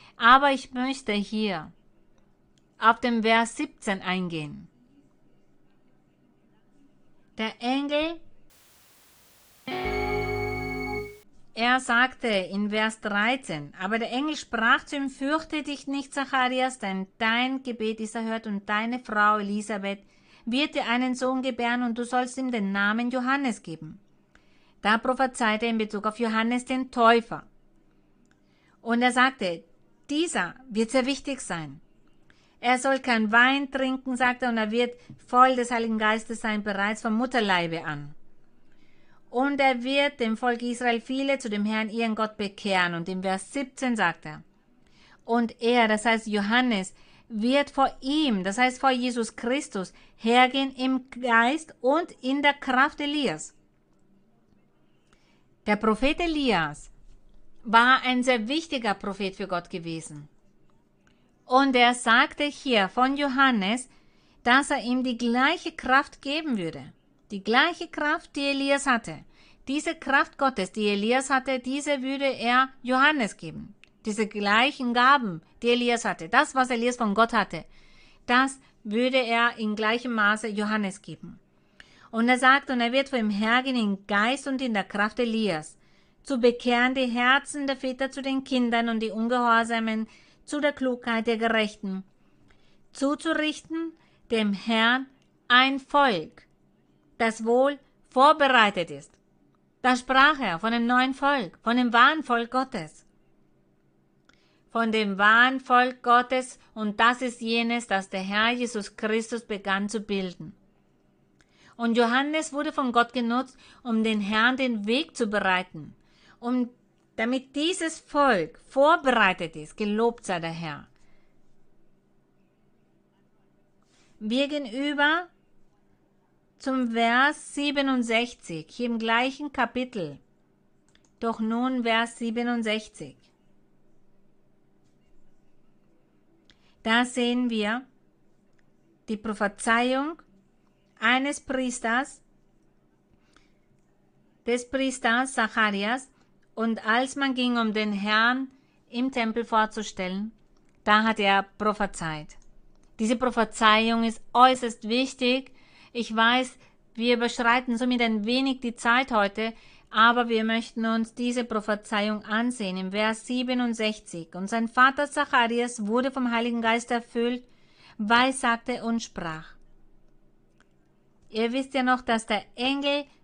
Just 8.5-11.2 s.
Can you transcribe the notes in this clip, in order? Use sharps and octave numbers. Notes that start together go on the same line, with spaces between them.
C4 F#4
G#1 G#4 C#7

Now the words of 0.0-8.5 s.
aber ich möchte hier auf den Vers 17 eingehen. Der Engel,